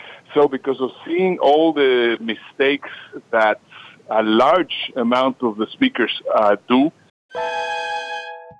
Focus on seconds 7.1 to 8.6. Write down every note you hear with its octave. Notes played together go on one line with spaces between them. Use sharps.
B4 E5 G#5 A5 G6